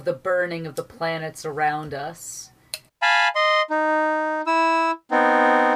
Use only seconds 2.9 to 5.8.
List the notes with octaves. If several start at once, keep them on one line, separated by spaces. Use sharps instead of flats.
F5 G#5 A5 B5
D#5 C6
D#4
E4 E6
B3 C4 D#4